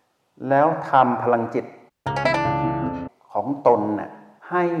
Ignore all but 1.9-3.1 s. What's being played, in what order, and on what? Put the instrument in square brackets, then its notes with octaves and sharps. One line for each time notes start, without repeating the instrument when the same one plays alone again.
[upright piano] C#2 [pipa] A#3
[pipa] C#4
[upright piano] E3 [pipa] E4
[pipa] D4
[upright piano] C#2
E3
F2